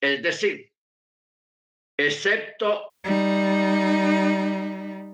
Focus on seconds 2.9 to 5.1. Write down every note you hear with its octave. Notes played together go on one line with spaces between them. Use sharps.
G3 D#4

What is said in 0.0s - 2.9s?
es decir, excepto